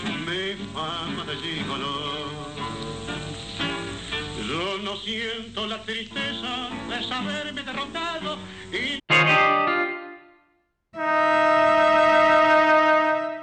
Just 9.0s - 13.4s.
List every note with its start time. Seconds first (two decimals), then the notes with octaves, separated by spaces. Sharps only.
9.10 D#3 F4 G#4 C5 C#5
9.27 D4 G4 D#5
9.67 F4
10.98 D#4 E5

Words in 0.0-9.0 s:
mi fama de gigolo. Yo no siento la tristeza de saberme derrotado y